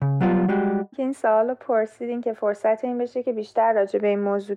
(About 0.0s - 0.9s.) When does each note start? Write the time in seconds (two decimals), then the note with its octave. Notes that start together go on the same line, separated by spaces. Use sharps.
0.02 C#3
0.21 F#3 G3 B3 F4
0.49 G3 G#3 F#4 G4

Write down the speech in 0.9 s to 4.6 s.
که این سوال رو پرسیدین که فرصت این بشه که بیشتر راجع به این موضوع